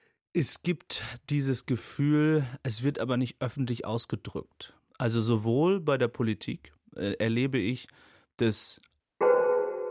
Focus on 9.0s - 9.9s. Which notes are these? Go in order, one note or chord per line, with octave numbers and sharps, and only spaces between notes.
F#4 G#4 B4 C5 A5